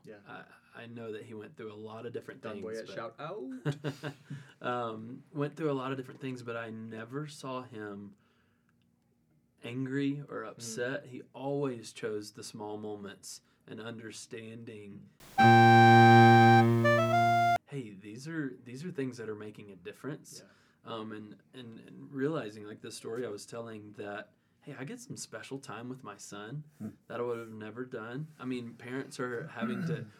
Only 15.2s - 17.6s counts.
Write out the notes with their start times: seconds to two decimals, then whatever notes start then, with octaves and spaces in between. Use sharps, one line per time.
15.38 A#2 G5
16.84 D5
16.98 E5
17.12 F5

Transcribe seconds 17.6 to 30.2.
Hey, these are these are things that are making a difference, um, and, and and realizing like the story I was telling that. Hey, I get some special time with my son that I would have never done. I mean, parents are having to.